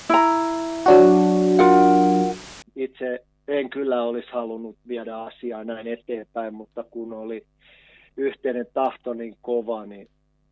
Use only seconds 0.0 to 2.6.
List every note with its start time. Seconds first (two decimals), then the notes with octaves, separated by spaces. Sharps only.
0.09 E4 A#5
0.86 F#3 D4 F#4
1.59 F4 A#4 F#5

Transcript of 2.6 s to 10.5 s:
Itse en kyllä olisi halunnut viedä asiaa näin eteenpäin, mutta kun oli yhteinen tahto niin kova, niin